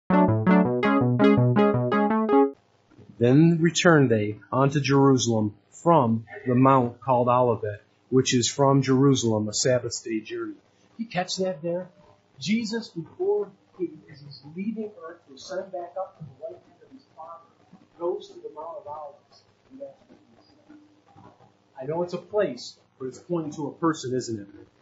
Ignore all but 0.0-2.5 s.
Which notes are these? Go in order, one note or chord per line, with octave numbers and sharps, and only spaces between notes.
F#3 A3 D4
A2
F#3 A3 D4
B2
G#3 C#4 G#4
B2
G#3 C#4 G#4
B2
G#3 C#4 G#4
B2
G#3 C#4 G#4
A3
C#4 G#4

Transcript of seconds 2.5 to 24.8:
Then returned they unto Jerusalem from the mount called Olivet, which is from Jerusalem a Sabbath day journey. You catch that there? Jesus, before he, as he's leaving earth to ascend back up to the right hand of his Father, goes to the Mount of Olives I know it's a place, but it's pointing to a person, isn't it?